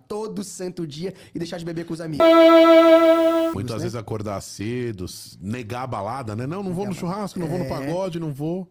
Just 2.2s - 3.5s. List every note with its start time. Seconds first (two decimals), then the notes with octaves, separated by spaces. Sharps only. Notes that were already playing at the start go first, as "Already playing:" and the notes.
Already playing: E4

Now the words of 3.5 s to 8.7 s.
Muitas né? vezes acordar cedo, negar a balada, né? Não, não vou no churrasco, não vou no É. pagode, não vou.